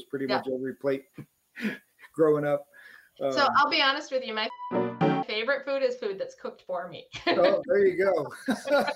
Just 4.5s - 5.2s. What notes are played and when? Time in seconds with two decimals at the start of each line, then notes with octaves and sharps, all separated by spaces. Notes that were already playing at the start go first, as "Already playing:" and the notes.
Already playing: B5
4.71 B2 F#3 A#3 D4
5.01 D#3 F#3 A3 C#4 G5